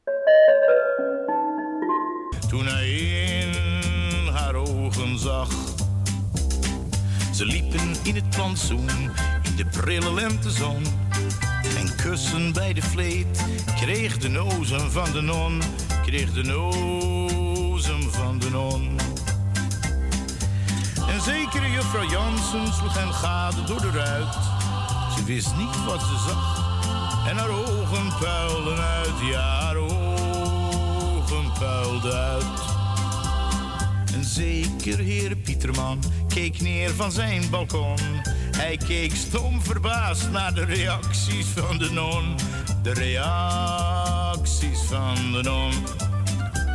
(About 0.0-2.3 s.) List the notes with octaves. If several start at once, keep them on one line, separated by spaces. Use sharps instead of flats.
C#5
D#5
C#5
C#5
B4
C#4
D#4
D#4
F4
F#4